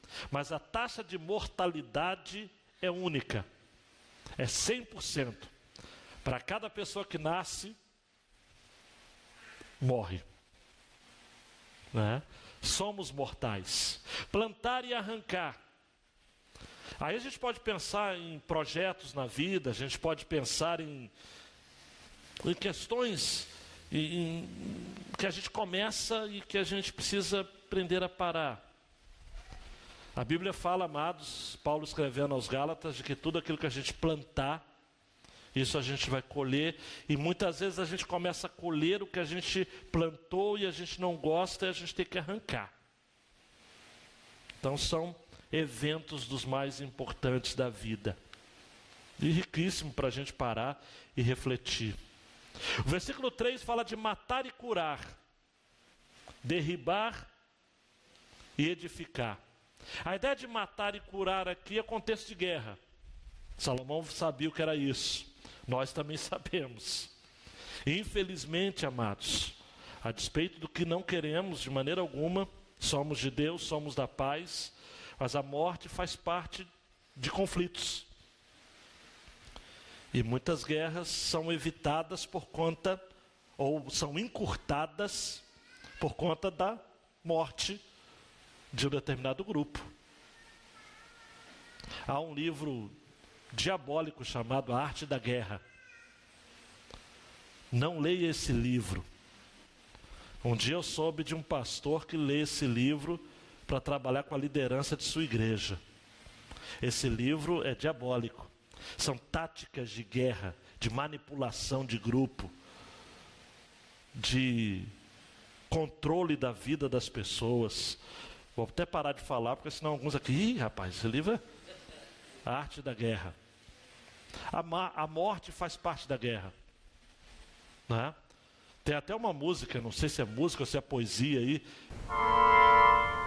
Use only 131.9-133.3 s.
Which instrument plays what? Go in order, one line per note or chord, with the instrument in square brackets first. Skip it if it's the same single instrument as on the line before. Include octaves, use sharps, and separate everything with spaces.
[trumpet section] A#3 A4 D5 F5 B5 C6